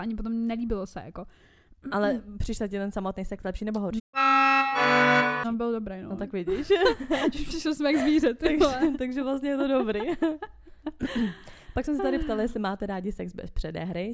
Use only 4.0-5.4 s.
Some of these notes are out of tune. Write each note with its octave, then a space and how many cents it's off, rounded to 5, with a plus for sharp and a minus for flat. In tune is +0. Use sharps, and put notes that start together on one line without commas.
C#4 -35 E6 +0
D3 +0 B3 +0 C#6 +30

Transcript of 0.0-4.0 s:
ani potom nelíbilo se, jako. Ale přišel ti ten samotný sex lepší nebo horší?